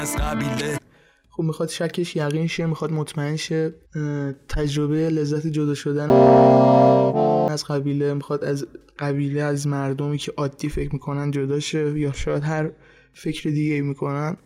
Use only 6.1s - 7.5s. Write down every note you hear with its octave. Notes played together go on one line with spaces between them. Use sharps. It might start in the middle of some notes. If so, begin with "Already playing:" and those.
Already playing: C3 G3 A#3
D3 F3 A3 C4